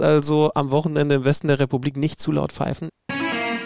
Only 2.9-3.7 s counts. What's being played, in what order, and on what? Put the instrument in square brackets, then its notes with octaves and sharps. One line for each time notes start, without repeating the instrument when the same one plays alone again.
[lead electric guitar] C#4
E4
A#3